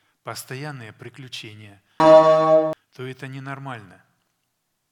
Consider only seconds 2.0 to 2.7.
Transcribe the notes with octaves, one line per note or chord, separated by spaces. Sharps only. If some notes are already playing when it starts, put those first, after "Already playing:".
Already playing: D#3